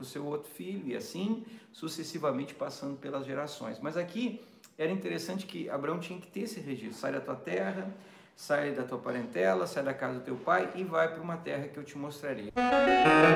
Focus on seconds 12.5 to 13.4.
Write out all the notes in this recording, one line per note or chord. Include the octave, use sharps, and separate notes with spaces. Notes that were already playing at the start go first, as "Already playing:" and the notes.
B3
C#4
F#4
D#3
E3